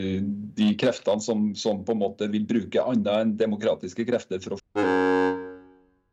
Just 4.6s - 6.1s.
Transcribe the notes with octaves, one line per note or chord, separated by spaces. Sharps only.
G#2
F#2